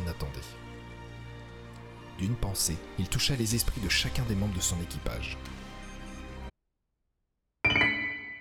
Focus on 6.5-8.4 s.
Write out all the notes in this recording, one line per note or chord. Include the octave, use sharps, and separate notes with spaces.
D7
F#7
C#7
B6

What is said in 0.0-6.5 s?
n'attendait. D'une pensée, il toucha les esprits de chacun des membres de son équipage.